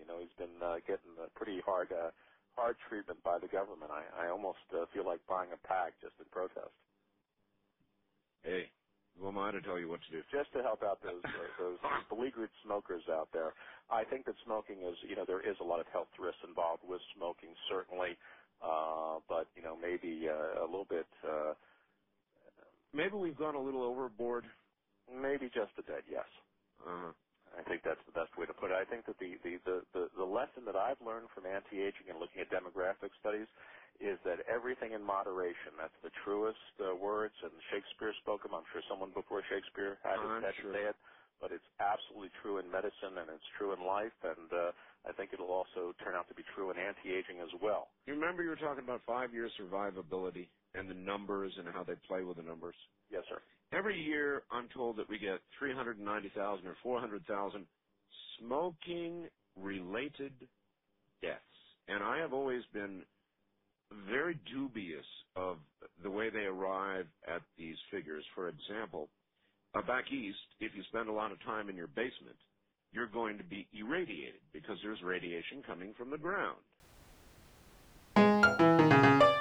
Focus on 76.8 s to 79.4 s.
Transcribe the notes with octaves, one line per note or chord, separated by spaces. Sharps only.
G#3
F6
E3
D#3
C#3
C#3
D5